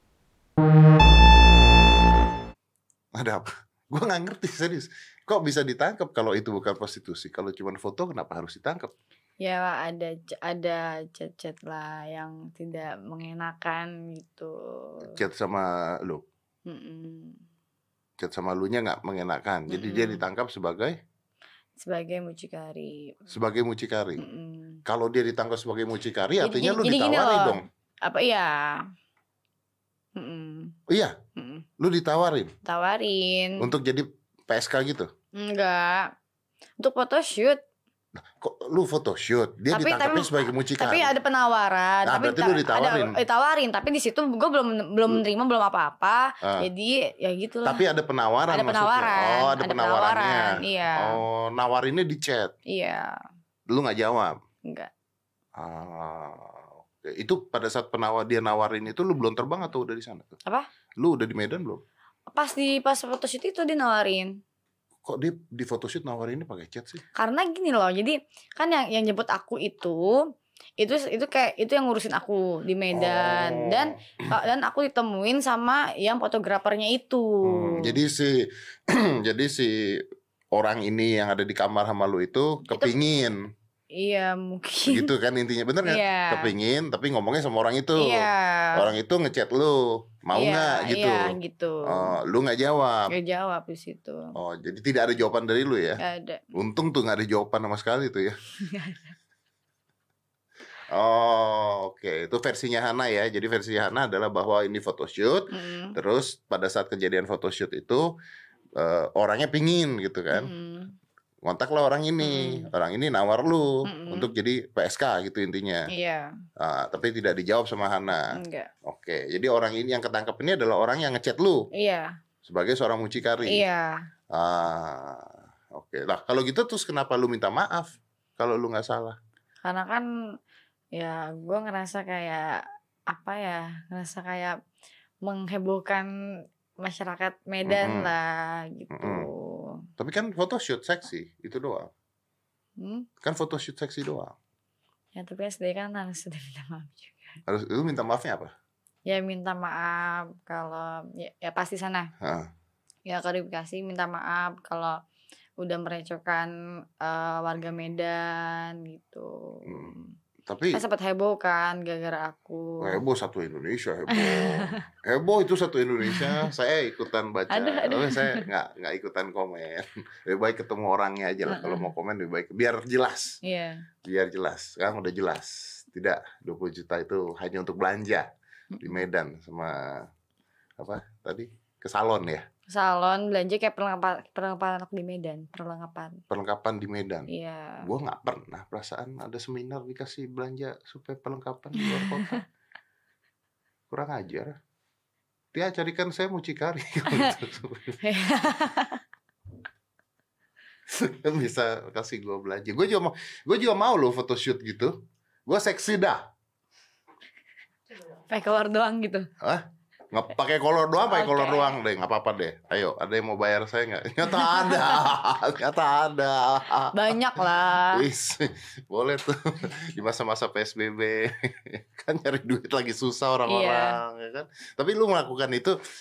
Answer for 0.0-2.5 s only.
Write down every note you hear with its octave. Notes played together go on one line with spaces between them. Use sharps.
D#3
A#1 A5